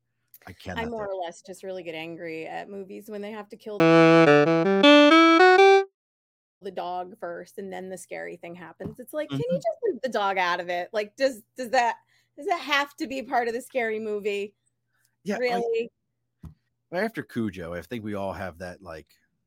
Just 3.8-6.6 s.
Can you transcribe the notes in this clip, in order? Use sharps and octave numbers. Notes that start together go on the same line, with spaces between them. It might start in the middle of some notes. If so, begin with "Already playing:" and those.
Already playing: E3
D3
E3
G3
D4
E4
F#4
G4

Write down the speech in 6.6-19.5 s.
the dog first and then the scary thing happens. It's like, mm-hmm. can you mm-hmm. just leave the dog out of it? Like, does does that does that have to be part of the scary movie? Yeah, really. I, after Cujo, I think we all have that. Like,